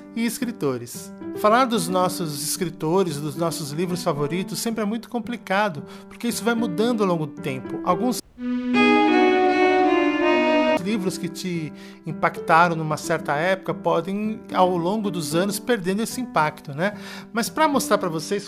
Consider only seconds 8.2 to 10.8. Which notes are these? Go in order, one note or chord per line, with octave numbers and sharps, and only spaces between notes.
B3
D#4 G#4
D4 F#4
D#4 F#4
D4 F4
B3 D#4